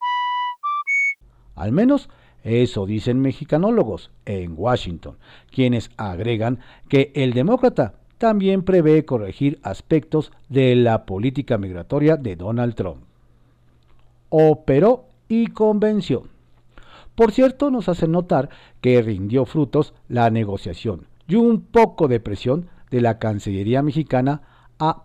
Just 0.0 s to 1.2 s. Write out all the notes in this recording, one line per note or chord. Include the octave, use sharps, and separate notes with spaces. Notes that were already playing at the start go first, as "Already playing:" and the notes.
B5
D6
C#7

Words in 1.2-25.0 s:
Al menos eso dicen mexicanólogos en Washington, quienes agregan que el demócrata también prevé corregir aspectos de la política migratoria de Donald Trump. Operó y convenció. Por cierto, nos hace notar que rindió frutos la negociación y un poco de presión de la Cancillería mexicana a